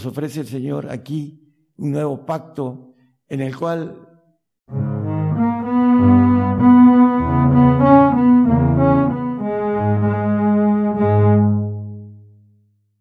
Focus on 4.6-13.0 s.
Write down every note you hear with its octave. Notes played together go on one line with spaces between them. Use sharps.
G#2 C#3
D#3
A#3
B3
G2
B3
E2 C#3
B3
C#4
B3
E2 C#3 A#3
C#4
B3
G#3
G#2
G#3
G#2 G#3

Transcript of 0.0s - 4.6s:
ofrece el Señor aquí, un nuevo pacto en el cual